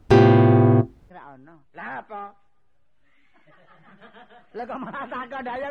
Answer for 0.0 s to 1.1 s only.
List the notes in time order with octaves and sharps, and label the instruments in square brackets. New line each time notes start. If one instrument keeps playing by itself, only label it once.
[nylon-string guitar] A2 C3 B3 F4 G4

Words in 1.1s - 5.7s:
ra ana. Lah apa? Lah kok malah takon daya